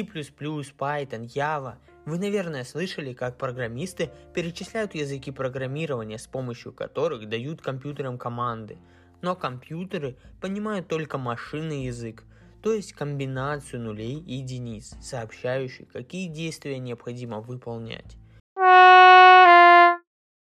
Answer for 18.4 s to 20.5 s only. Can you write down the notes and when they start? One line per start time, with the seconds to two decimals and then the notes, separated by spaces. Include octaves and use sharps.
18.59 F#4
19.46 F4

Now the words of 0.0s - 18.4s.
Python, Java. Вы, наверное, слышали, как программисты перечисляют языки программирования, с помощью которых дают компьютерам команды. Но компьютеры понимают только машинный язык, то есть комбинацию нулей и единиц, сообщающих, какие действия необходимо выполнять.